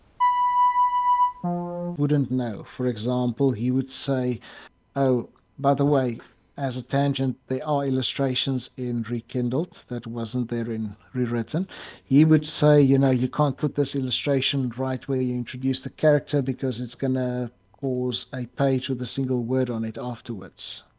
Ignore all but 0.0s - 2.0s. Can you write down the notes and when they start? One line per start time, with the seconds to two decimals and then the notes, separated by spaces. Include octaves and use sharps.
0.20 B5
1.44 F3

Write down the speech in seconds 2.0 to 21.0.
wouldn't know. For example, he would say, "Oh, by the way, as a tangent, there are illustrations in Rekindled that wasn't there in rewritten. He would say, you know, you can't put this illustration right where you introduce the character because it's going to cause a page with a single word on it afterwards.